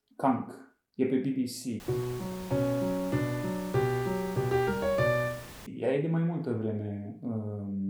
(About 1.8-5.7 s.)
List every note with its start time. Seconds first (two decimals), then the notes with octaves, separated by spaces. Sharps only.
1.88 B2 F#4
2.20 F#3
2.51 B2 C#4
2.81 F#3
3.12 B2 D4
3.43 F#3
3.74 B2 G4
4.06 F#3
4.36 B2 G4
4.51 G4
4.67 G3 A#4
4.82 C#5
4.98 B2 D5